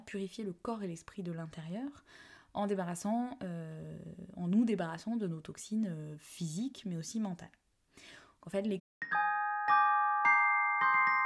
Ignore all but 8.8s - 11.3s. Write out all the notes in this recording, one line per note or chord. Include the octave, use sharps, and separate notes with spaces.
A#6
G#5 D#6 G6 G#6
G#5 D6 G6 A#6
A#5 D6 G6 C7
C6 D#6 G6 A#6
C7
A#6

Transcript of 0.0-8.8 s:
purifier le corps et l'esprit de l'intérieur euh, en nous débarrassant de nos toxines physiques mais aussi mentales. En fait, les